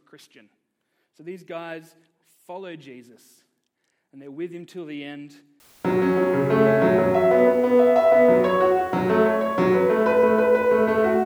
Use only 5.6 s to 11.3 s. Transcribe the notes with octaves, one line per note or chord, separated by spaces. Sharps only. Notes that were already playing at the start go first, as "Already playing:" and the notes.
F#3
C#4
F#3
C#3
A3
C#4
F#3
F#3
E5
B3
B3
B3
E5
E5
B3
F#3
C#5
F#4
F#4
F#3
A3
C#5
C#5
F#3
B4
A3
B4
A3
B4
B4
A3
A3
F#4